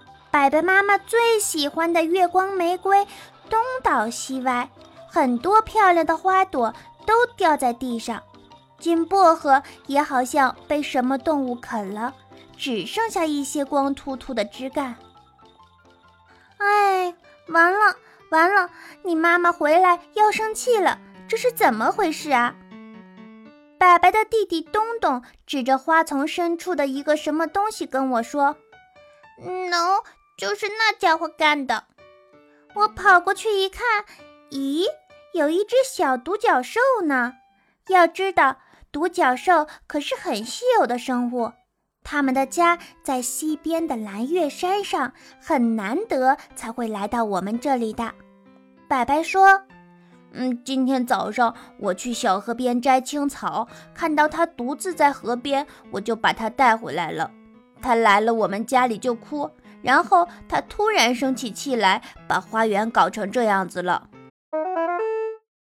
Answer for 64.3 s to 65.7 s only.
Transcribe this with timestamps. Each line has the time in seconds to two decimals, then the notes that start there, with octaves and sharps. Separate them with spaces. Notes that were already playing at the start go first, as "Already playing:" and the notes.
64.53 D#4
64.64 F#4
64.76 E4
64.87 F4
64.99 A4